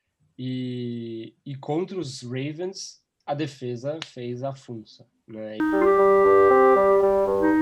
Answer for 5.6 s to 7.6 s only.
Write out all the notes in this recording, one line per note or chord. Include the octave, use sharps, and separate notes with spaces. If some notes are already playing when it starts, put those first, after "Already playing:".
Already playing: D#4
G3
F4
G4
G3
G2
C4
G3
G3
G2
D#4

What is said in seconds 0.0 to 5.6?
e, e contra os Ravens a defesa fez a funça, né?